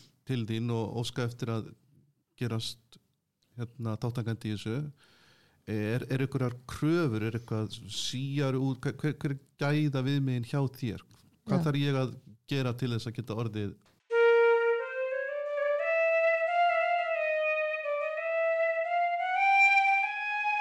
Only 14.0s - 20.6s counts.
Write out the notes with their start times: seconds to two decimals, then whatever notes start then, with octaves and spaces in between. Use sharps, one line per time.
14.11 A#4
14.79 C5
15.12 C#5
15.29 D5
15.45 D5
15.57 C#5
15.62 D5
15.79 E5
16.47 F5
16.70 E5
16.81 F5
16.98 E5
17.15 D#5
17.84 D5
18.00 D#5
18.17 E5
18.84 F5
19.19 F#5
19.36 G5
19.87 G5
20.03 G#5